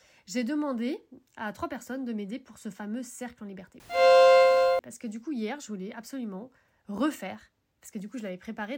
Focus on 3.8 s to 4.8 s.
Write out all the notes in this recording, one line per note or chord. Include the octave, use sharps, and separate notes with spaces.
C5 F5